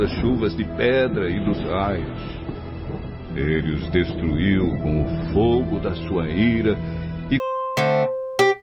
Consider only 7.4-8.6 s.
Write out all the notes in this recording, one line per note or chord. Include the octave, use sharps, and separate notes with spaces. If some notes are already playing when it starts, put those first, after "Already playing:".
Already playing: C5
D3 A3 C4
G4